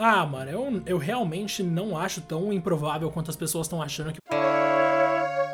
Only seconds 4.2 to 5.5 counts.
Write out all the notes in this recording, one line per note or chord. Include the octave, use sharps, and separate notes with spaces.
D3 E4 C#5 F5